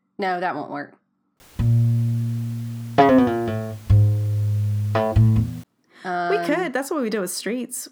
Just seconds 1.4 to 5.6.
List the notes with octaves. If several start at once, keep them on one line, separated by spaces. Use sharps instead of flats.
A#2
C#3
C3
B2
A#2
A2
G#2
A2
A2
E2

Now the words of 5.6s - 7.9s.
We um, could. That's what we did with Streets.